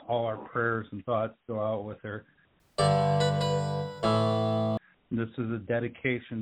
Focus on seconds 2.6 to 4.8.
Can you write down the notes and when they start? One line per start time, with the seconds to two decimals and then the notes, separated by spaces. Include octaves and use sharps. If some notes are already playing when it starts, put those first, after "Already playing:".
2.78 G2 D3 D5
3.20 B4
3.41 B4
4.03 A2 E3